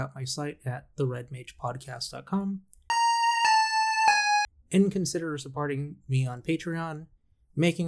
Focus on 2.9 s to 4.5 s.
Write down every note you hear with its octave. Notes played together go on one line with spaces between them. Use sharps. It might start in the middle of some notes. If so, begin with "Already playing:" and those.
Already playing: A#5
A5
G#5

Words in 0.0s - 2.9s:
out my site at theredmagepodcast.com